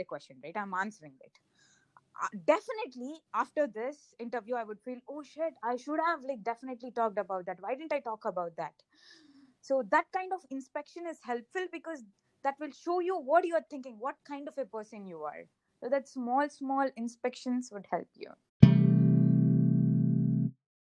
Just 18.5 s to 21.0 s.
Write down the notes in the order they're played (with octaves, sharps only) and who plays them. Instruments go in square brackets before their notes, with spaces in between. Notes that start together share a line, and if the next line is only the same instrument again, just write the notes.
[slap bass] C3 E3 G3 A3